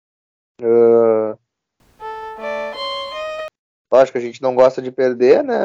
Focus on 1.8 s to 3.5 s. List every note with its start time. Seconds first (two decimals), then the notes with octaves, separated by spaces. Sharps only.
2.01 A4
2.38 A3 D5
2.75 C#5 C6
3.14 D#5